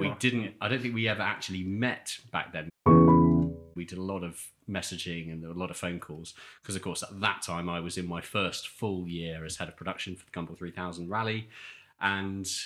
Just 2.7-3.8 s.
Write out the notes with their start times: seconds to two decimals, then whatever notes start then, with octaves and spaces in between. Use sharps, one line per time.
2.86 E2 C#3 E3 C#6
3.08 B5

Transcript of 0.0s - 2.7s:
We didn't. I don't think we ever actually met back then.